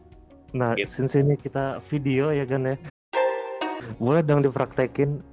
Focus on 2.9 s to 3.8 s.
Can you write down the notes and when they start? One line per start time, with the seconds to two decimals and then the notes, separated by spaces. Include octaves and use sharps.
3.13 G4 A#4 C5 A5
3.61 D#4 F#4